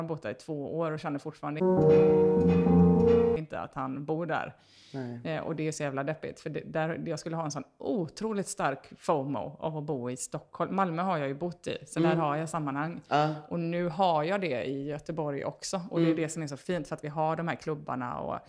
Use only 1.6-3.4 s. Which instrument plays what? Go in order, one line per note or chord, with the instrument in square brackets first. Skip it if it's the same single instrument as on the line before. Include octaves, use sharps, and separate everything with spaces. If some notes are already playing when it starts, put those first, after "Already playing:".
Already playing: [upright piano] F#3
D#3
A#4
F2
F2
A#3